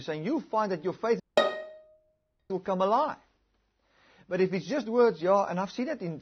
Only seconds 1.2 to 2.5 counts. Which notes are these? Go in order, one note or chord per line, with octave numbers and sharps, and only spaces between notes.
D#5